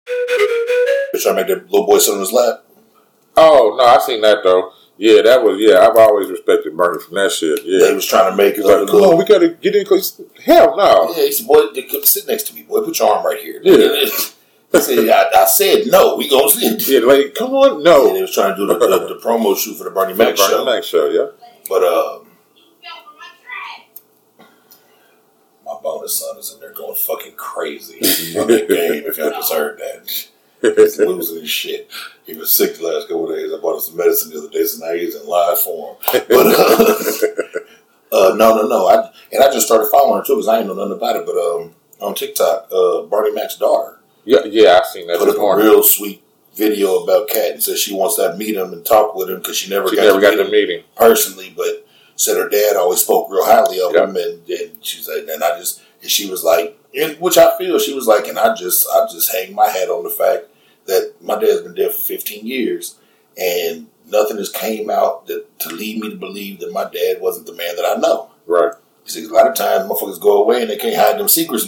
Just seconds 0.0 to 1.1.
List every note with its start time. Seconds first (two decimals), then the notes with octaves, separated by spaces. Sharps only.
0.08 B4
0.28 B4
0.38 G#4
0.48 A#4
0.67 B4
0.86 C#5